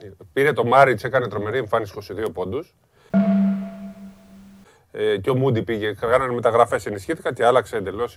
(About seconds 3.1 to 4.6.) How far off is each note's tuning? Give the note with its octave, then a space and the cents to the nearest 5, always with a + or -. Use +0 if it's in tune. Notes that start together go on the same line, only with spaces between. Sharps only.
G3 -5